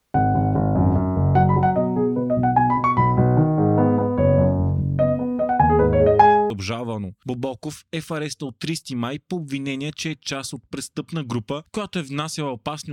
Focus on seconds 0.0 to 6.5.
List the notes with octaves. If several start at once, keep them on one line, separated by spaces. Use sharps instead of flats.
G#1 F#5
G#1
G#1
F#2
F#2
F#1
F#3 F#5
B5
F#3
F#5
B2 D#5
B2 G#4
B2 B4
D#5
B1
F#5
B2 G#5
B5
B2
C#6
B1 B5
B1
D#3
G#2
B3
B3
F#1 C#5
F#2
F#1
F#1
B3 D#5
B3
B3 D#5
F#5
D#2 G#5
G#4
G#2 B4
C#5
G#3
D#5
G#3 G#5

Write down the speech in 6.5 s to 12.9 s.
обжалвано. Бобоков е в ареста от 30 май по обвинение, че е част от престъпна група, която е внасяла опасни